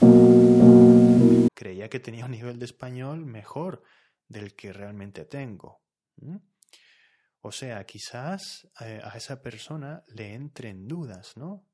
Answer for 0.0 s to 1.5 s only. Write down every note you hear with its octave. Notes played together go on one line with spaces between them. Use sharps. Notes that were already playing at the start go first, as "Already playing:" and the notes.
B2 F#3 A#3
B2 F#3 A#3
B2 F#3 A#3 E4 A#4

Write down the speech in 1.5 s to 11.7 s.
Creía que tenía un nivel de español mejor del que realmente tengo. O sea, quizás eh, a esa persona le entren dudas, ¿no?